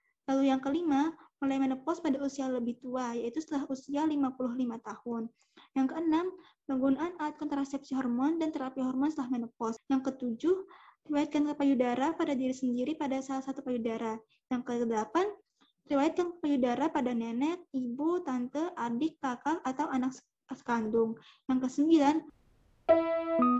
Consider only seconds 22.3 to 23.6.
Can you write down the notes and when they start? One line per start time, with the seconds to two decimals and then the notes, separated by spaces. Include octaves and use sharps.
22.89 E4
23.39 B3 D#6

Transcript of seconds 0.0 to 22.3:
Lalu yang kelima, mulai menopause pada usia lebih tua, yaitu setelah usia 55 tahun. Yang keenam, penggunaan alat kontrasepsi hormon dan terapi hormon setelah menopause. Yang ketujuh, riwayat kanker payudara pada diri sendiri pada salah satu payudara. Yang kedelapan, riwayat kanker payudara pada nenek, ibu, tante, adik, kakak, atau anak kandung. Yang kesembilan,